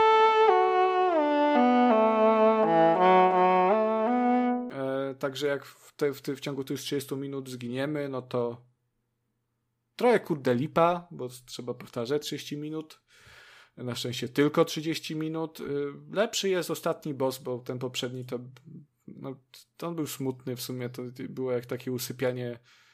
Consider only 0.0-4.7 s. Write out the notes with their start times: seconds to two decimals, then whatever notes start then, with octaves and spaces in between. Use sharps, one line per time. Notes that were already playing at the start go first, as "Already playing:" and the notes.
Already playing: A4
0.48 F#4
1.20 D4
1.55 B3
1.91 A3
2.63 E3
2.99 F#3
3.35 F#3
3.70 A3
4.07 B3